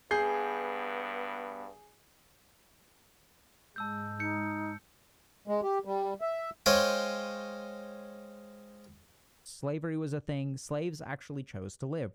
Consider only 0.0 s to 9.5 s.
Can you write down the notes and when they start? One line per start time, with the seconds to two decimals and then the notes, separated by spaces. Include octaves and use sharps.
0.11 G2 B3 G#4 G6 C7
3.76 G#2 G#3 A5 E6 G6
4.20 D#4 G6 C#7
5.48 G#3
5.63 G4
5.85 G3
6.21 E5
6.66 G#3 C5 C#5 D#5 F5 G5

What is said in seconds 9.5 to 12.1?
Slavery was a thing. Slaves actually chose to live.